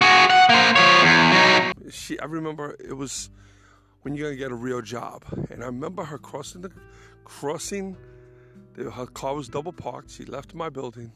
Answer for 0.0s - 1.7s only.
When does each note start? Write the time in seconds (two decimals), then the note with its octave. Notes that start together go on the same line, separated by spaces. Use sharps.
0.02 F#4 G#4
0.30 F#5
0.50 A#3 C5
0.76 F3 C#5
1.02 E2
1.32 F#3 D#4